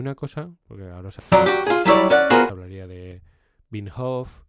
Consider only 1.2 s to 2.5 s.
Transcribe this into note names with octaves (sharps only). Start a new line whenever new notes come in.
F2 F#3 D5 A#5
F#4 G4
F4 G#4
F#3 G3 E4 C#5 D5
C#4 D5 F#5
B3 F4 F#4 G#4 A#4 C5